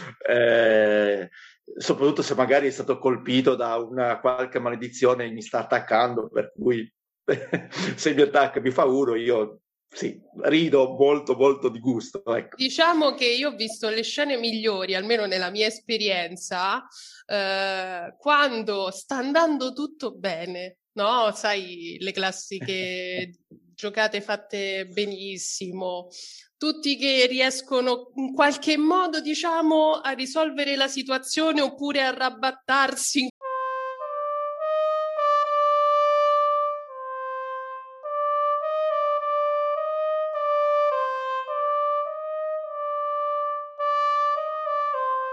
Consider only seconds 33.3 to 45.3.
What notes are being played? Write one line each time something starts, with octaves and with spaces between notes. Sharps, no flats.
C5
D5
D#5
D5
D5
C5
D5
D#5
D5
D5
D#5
D5
C5
D5
D#5
D5
D5
D#5
D5
C5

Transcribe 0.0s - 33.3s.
eh, soprattutto se magari è stato colpito da una qualche maledizione e mi sta attaccando, per cui se mi attacca mi fa uno, io sì, rido molto molto di gusto. Ecco. Diciamo che io ho visto le scene migliori, almeno nella mia esperienza, eh, quando sta andando tutto bene, no? Sai, le classiche giocate fatte benissimo, tutti che riescono in qualche modo, diciamo, a risolvere la situazione oppure a rabbattarsi in